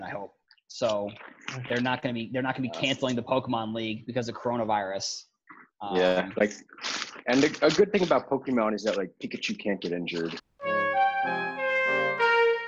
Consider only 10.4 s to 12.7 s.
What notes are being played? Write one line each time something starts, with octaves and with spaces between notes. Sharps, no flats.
G#2 F3 G#3 C#5
G5
C3 F3 G#3 C4 G#5
C5
C#3 G3 A#3
A#4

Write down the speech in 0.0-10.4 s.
I hope. So they're not going to be they're not going to be canceling the Pokemon League because of coronavirus. Um, yeah, like, and the, a good thing about Pokemon is that like Pikachu can't get injured.